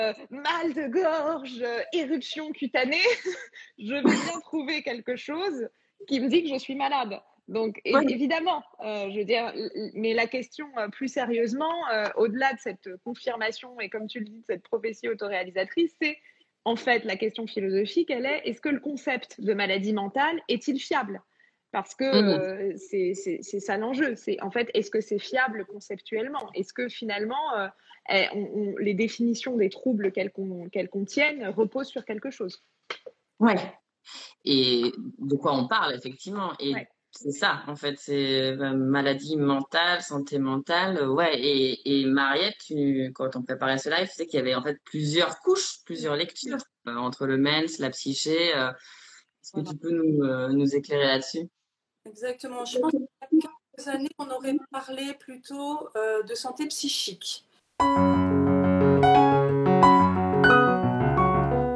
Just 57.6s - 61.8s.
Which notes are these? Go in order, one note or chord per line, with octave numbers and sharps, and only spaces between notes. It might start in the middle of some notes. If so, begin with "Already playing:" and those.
C#4 B5
F#2
F#2
C#3
F#2
F#2
C#3
C#3
F#5
C#4 G#5
C#3
C#3
F#3
C#4 B5
F#2
F#3
C#3
F#6
B3 D#6
F#3
B2
C#2
F#3 C#6
C#2
B3